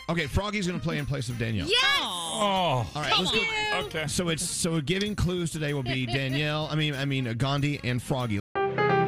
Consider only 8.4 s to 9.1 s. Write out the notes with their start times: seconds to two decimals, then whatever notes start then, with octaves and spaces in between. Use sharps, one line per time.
8.55 F2 C3 E3 G3 G4
8.78 G#4
8.89 G4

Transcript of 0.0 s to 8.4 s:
Okay, Froggy's going to play in place of Danielle. Yes! Oh, All right, let's go. Okay. So it's so giving clues today will be Danielle. I mean, I mean uh, Gandhi and Froggy.